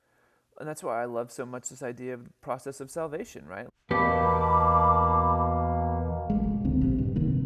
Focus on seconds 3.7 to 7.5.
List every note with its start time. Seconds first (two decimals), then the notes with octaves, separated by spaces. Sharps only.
3.91 E2 B2 A#3 B3 G4 A5 B5 D6
6.30 A1 G#3
6.44 F1
6.64 C#2 D3 C4
6.81 A#1 C3
6.98 G2
7.16 F1 C3 D#3 A#3